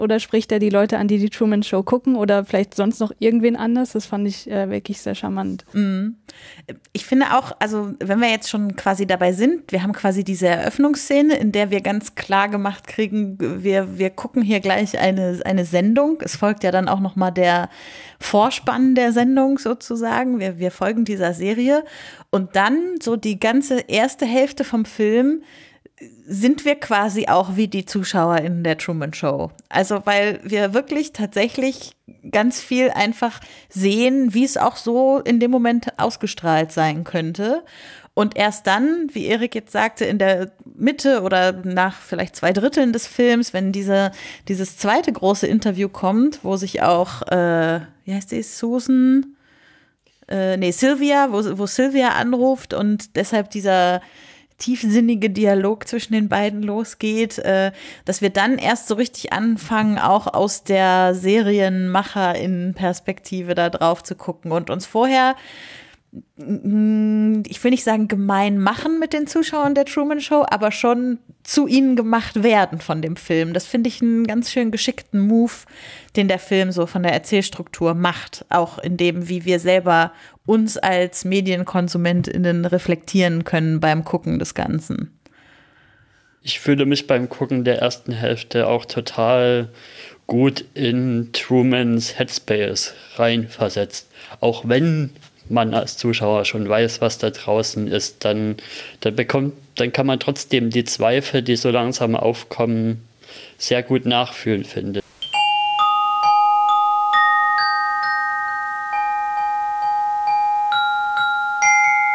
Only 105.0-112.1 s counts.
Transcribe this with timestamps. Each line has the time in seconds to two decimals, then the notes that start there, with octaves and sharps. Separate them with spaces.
105.22 G7
105.33 G#5 F7
105.79 D#6
106.23 G#5
106.69 D#6
107.13 D#6 A#6
107.58 G6 G#6
108.03 G6 A#6
108.48 G6
108.93 G#5
109.37 G#5
109.82 G#5
110.27 G#5
110.72 F6
111.17 F6
111.62 G#5 C7
111.84 C#7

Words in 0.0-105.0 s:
oder spricht er die Leute an, die die Truman Show gucken oder vielleicht sonst noch irgendwen anders? Das fand ich äh, wirklich sehr charmant. Mhm. Ich finde auch, also wenn wir jetzt schon quasi dabei sind, wir haben quasi diese Eröffnungsszene, in der wir ganz klar gemacht kriegen, wir, wir gucken hier gleich eine, eine Sendung. Es folgt ja dann auch nochmal der Vorspann der Sendung sozusagen. Wir, wir folgen dieser Serie. Und dann so die ganze erste Hälfte vom Film sind wir quasi auch wie die Zuschauer in der Truman Show. Also weil wir wirklich tatsächlich ganz viel einfach sehen, wie es auch so in dem Moment ausgestrahlt sein könnte. Und erst dann, wie Erik jetzt sagte, in der Mitte oder nach vielleicht zwei Dritteln des Films, wenn diese, dieses zweite große Interview kommt, wo sich auch, äh, wie heißt die, Susan, äh, nee, Sylvia, wo, wo Sylvia anruft und deshalb dieser tiefsinnige Dialog zwischen den beiden losgeht, äh, dass wir dann erst so richtig anfangen, auch aus der Serienmacher in Perspektive da drauf zu gucken und uns vorher ich will nicht sagen gemein machen mit den Zuschauern der Truman Show, aber schon zu ihnen gemacht werden von dem Film. Das finde ich einen ganz schön geschickten Move, den der Film so von der Erzählstruktur macht, auch in dem, wie wir selber uns als MedienkonsumentInnen reflektieren können beim Gucken des Ganzen. Ich fühle mich beim Gucken der ersten Hälfte auch total gut in Trumans Headspace reinversetzt. Auch wenn man als Zuschauer schon weiß, was da draußen ist, dann, dann bekommt, dann kann man trotzdem die Zweifel, die so langsam aufkommen, sehr gut nachfühlen, finde